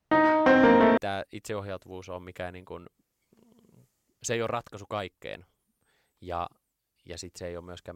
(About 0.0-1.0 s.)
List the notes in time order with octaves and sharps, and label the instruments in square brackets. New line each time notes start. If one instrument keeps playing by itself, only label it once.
[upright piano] D#4
C4
A#3
A3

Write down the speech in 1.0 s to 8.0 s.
tämä itseohjautuvuus ole mikään niin kuin, se ei ole ratkaisu kaikkeen. Ja, ja sitten se ei ole myöskään